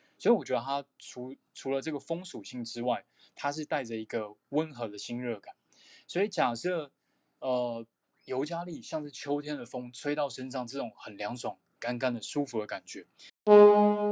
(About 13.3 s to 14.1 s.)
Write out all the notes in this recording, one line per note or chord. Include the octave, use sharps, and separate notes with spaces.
G#3